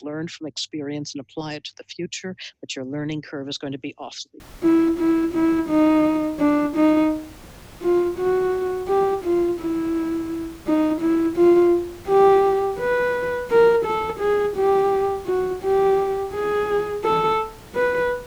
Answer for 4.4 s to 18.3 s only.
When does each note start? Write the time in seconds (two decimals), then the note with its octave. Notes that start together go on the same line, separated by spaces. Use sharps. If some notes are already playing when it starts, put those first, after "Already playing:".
4.63 E4
4.99 E4
5.34 E4
5.70 D#4
6.40 D4
6.76 D#4
7.82 F4
8.18 F#4
8.88 G4
9.24 F4
9.60 E4
10.66 D#4
11.01 E4
11.36 F4
12.08 G4
12.79 B4
13.50 A#4
13.85 A4
14.20 G#4
14.56 G4
15.27 F#4
15.63 G4
16.34 G#4
17.04 A4
17.75 B4